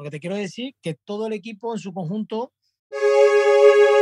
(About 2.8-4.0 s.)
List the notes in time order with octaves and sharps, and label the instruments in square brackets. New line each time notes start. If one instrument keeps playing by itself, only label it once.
[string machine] G#4 C#5